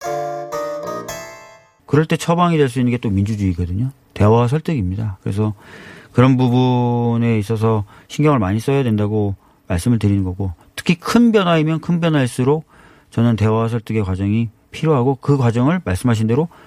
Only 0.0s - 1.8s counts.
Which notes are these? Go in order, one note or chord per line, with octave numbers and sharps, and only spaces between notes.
D3 F4 C#5
D#3 D4 D#4
A#1 D#4
C5 E5 G#5 A5 C6 C#6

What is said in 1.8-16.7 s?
그럴 때 처방이 될 수 있는 게 또 민주주의거든요. 대화와 설득입니다. 그래서 그런 부분에 있어서 신경을 많이 써야 된다고 말씀을 드리는 거고 특히 큰 변화이면 큰 변화일수록 저는 대화와 설득의 과정이 필요하고 그 과정을 말씀하신 대로